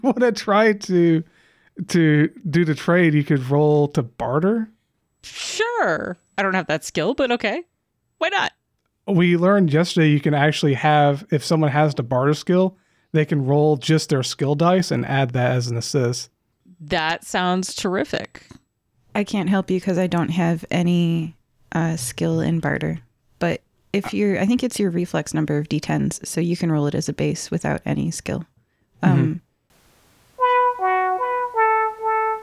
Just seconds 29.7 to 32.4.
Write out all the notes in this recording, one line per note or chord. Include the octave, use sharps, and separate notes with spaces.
B4
F#4
B4
A4
A4